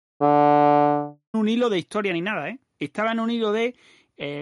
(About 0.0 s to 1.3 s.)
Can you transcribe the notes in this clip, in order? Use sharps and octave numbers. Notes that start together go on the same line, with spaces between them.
D3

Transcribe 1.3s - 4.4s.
un hilo de historia ni nada, ¿eh? Estaba en un hilo de eh,